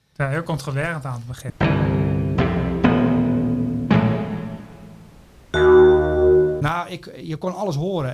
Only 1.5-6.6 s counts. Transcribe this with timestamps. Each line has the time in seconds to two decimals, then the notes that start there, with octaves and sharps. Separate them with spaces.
1.60 G1 C2 E3
2.38 C2 F2 C3
2.83 D#1 A1 B3
3.91 A#1 A2 E3 G#3
5.54 D#2 F#4